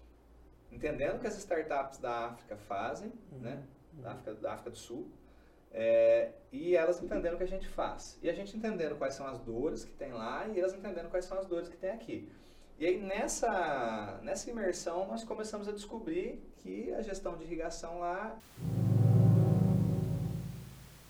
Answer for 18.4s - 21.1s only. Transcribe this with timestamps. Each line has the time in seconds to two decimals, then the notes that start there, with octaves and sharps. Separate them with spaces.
18.58 A1 F#2 C3 D#3 E3 F#3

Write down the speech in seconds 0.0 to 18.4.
entendendo o que as startups da África fazem, né, da, África, da África do Sul, é, e elas entendendo o que a gente faz. E a gente entendendo quais são as dores que tem lá e elas entendendo quais são as dores que tem aqui. E aí nessa, nessa imersão nós começamos a descobrir que a gestão de irrigação lá,